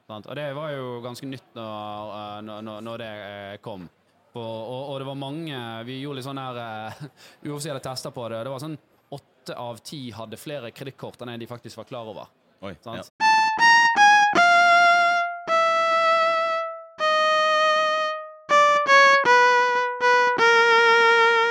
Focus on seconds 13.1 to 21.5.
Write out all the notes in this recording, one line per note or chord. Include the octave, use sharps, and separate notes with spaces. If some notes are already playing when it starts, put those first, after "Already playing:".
A5
A#5
G#5
F5
E5
D#5
D5
C#5
B4
B4
A#4